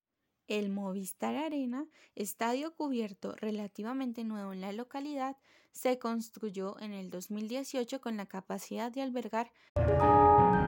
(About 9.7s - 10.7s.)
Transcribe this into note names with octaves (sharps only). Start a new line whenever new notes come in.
E2 A#2 C#3 D5
G#4
F2 G#2 D4 G#5 A#5 D#6
F1
B2 F#3 C4
D#1 C#2 D#3 G6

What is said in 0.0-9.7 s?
El Movistar Arena, estadio cubierto relativamente nuevo en la localidad, se construyó en el 2018 con la capacidad de albergar